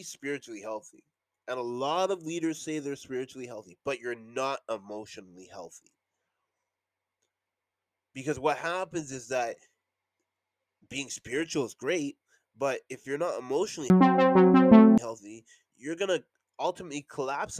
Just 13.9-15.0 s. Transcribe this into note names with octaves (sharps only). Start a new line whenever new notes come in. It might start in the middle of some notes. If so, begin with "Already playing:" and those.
Already playing: F#3
C4
C4
F#3
C4
A3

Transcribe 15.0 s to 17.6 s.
healthy, you're going to ultimately collapse